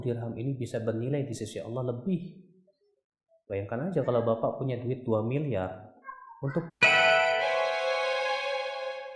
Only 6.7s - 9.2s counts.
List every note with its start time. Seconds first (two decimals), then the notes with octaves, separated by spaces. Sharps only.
6.83 A4 B4 E5 F#5 G5 D7
7.41 C5 C#5 G#5